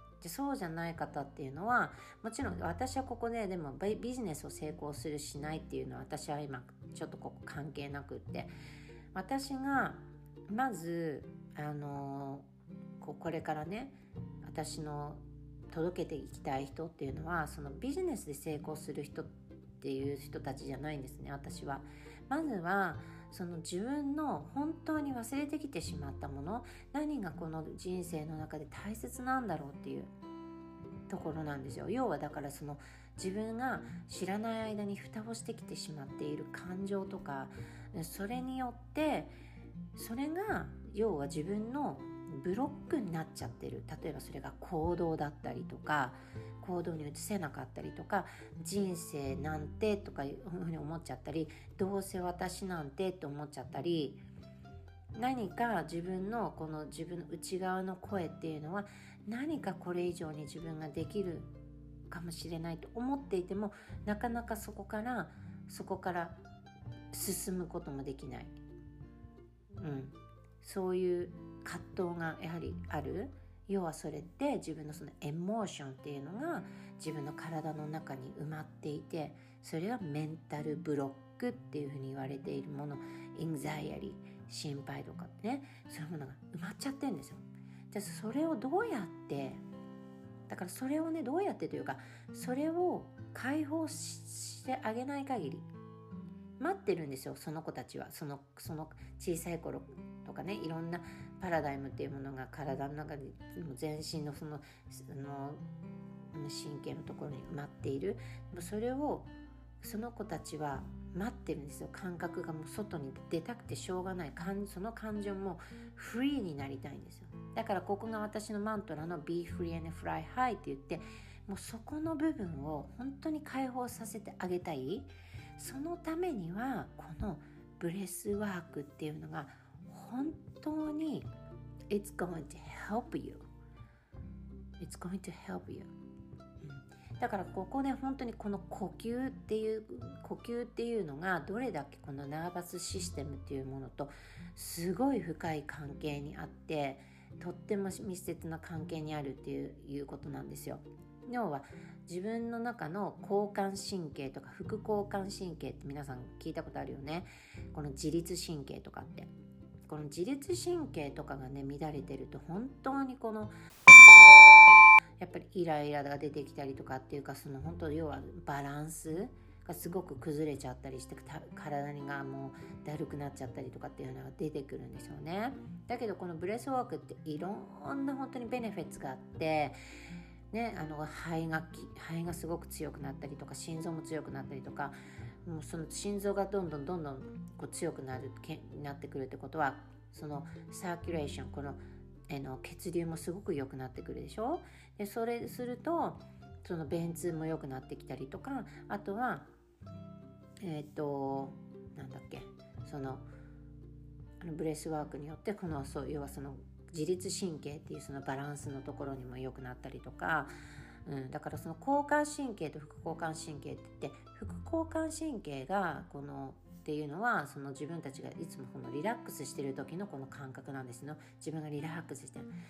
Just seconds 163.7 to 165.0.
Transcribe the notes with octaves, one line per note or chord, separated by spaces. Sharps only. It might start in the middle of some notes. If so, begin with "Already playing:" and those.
C6 D7
A5
A5
A5
C6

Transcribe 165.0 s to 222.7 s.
やっぱりイライラが出てきたりとかっていうかその本当要はバランスがすごく崩れちゃったりして体にがもうだるくなっちゃったりとかっていうのが出てくるんですよね。だけどこのブレスワークっていろんな本当にベネフィッツがあってね、あの肺が肺がすごく強くなったりとか心臓も強くなったりとかもうその心臓がどんどんどんどんこう強くなるけなってくるってことはそのサーキュレーションこのえの血流もすごく良くなってくるでしょ？でそれするとその便通も良くなってきたりとかあとはえっ、ー、となんだっけそのあのブレスワークによってこのそう要はその自律神経っていうそのバランスのところにも良くなったりとか、うん、だからその交感神経と副交感神経って言って副交感神経がこのっていうのはその自分たちがいつもこのリラックスしてる時のこの感覚なんですの自分がリラックスしてる